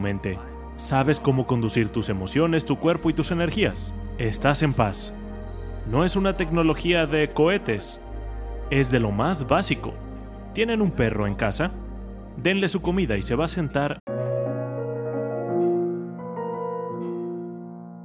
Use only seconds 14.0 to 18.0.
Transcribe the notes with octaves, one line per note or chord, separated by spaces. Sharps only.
B2 C#5
D#5
C#5
D#5
C#4 C#5
A#4
A#4
D#5
C#4 C#5
F4 F5
A#2 F3
B4 B5
A#4 A#5
B4 B5
A#2 F3